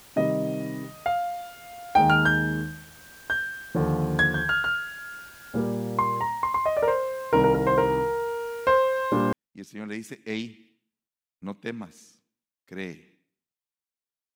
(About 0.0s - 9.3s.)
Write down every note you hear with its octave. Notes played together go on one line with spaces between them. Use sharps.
C3 D#3 G3 D#5
F5
D#2 D#3 G#3 D#4 G5
F6
G6
G6
D#2 D3 F3
G#6
G6
F6
F6
A#2 G3 A#3
C6
A#5
C6
C6
D#5
D5
A#4
C5
C2 C3 D#3 A#4
A#4
A#4
C5
A#4
C5
A#2 G3 D4